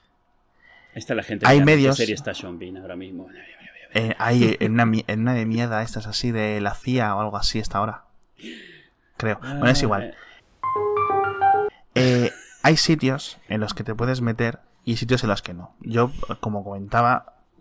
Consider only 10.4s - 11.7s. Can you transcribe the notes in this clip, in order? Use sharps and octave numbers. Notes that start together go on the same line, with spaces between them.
C6
G#4
D6
G4
F6
G5
G#4